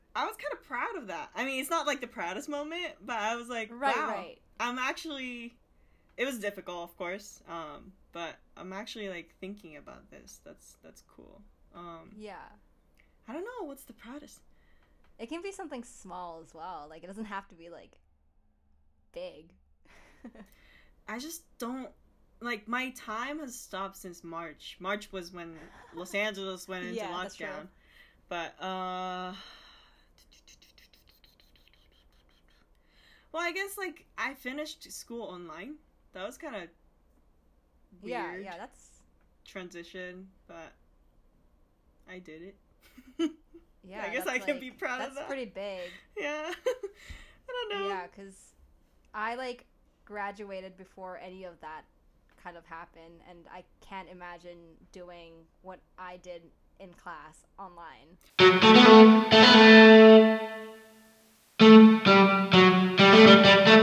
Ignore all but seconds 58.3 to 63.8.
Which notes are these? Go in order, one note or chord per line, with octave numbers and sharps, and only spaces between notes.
F#3
A3
B3
A3
A3
B3
A3
A3
G3
F#3
G3
A3
G3
G3
A3